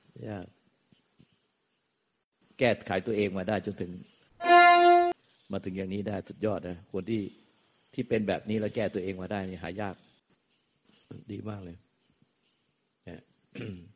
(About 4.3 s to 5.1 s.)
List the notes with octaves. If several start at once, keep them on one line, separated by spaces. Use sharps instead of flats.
F4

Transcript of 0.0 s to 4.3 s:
ยากแก้ไขตัวเองมาได้จนถึง